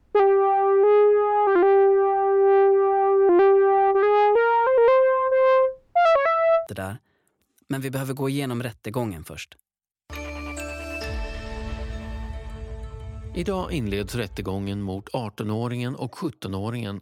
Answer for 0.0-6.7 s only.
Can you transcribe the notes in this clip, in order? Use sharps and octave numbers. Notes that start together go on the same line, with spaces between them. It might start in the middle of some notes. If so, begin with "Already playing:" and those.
G#4
G4
G#4
G4
F4
G4
F4
G4
G4
G#4
A#4
C5
A#4
C5
C5
F5
E5
C#5
E5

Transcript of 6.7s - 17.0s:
det där. Men vi behöver gå igenom rättegången först. Idag inleds rättegången mot 18-åringen och 17-åringen